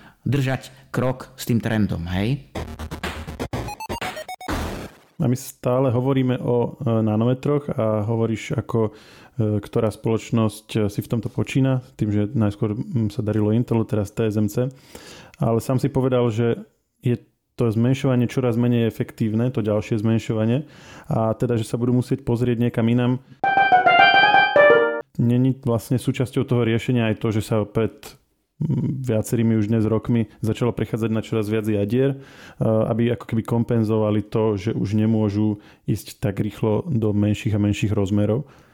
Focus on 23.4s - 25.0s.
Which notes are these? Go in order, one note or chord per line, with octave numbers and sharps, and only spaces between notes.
G5
G5
F#5
F5
G5
G5
G#5
G5
D5
A#4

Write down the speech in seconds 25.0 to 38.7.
Není vlastne súčasťou toho riešenia aj to, že sa pred viacerými už dnes rokmi začalo prechádzať na čoraz viac jadier, eh, aby ako keby kompenzovali to, že už nemôžu ísť tak rýchlo do menších a menších rozmerov.